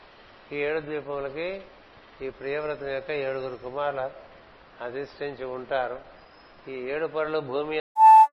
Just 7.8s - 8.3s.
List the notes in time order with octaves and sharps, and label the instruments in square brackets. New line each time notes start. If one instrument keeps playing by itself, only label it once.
[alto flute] A5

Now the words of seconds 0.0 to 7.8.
ఈ ఏడు ద్వీపములకి ఈ ప్రియవ్రతం యొక్క ఏడుగురు కుమారుల అధిష్ఠించి ఉంటారు. ఈ ఏడు పొరలు భూమి